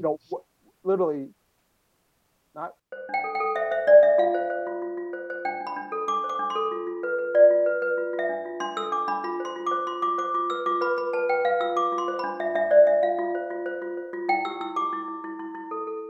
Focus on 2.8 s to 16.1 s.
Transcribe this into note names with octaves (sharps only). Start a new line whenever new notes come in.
C5
D4 G5
A4
G5
A4
C5 E5
C5 E5
D4 D5
D4 E5
F4 F5
C5
C5
F4
F4
F4
C5
C5
D4 G5
D4
B5
D4
A4
D4 D6
C5
D6
D4
C6
A4
F4
F4
B4
B4
F4 D5
F4
B4
B4
F4
F4
E5
D4
F4
D4 C6
A4 E6
D4 D6
D4 B5
F4 B5
C5 C6
F4
C5 D6
F4 C6
F4 D6
C5 D6
F4 D6
B4 E6
F4 D6
B4 B5
B4 B5
B4 A5
B4 G5
B4 F5
F4 E6
F4 D6
F4
C6
C5
D4 B5
F4 E5
D4 E5
C5 D5
D4 E5
F4 F5
F4
C5
F4
C5
F4
C5
F4
E4 G5
G4 E6
E4 E6
G4 D6
E4
E4
E4
E4
E4
A4
A4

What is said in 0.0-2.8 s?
know, literally not